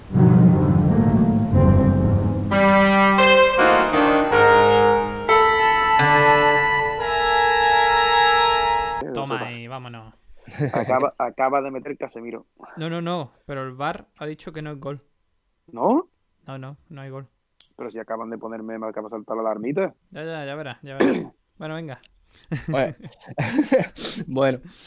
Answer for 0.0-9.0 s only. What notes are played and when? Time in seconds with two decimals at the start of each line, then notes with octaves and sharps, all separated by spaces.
0.13 G2 B2 D3 D#3 F3 F#3
0.49 F2 G#2 D3 F3 G3
0.87 A#1 G#2 D#3 F#3 A3 A#3
1.20 A2
1.53 F#1 E2 G2 D3 C4
1.98 E2 G#2
2.52 G3
3.18 C5
3.59 E3 A3 A#3 D#4 F4 F#4
3.94 D#3 D4
4.32 G#2 A#4
5.29 A4 B5
5.60 A5
5.99 D3
7.00 A4 A#4 E5 G#5 A#5